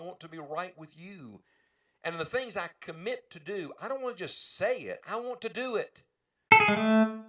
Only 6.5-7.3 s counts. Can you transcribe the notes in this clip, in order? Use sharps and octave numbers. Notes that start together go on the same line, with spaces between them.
A4
G#4
G#3
A3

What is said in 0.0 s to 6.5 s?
want to be right with you. And the things I commit to do, I don't want to just say it, I want to do it.